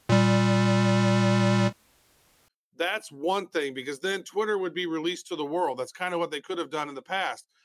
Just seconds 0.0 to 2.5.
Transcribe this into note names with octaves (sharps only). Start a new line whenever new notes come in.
A#2 G3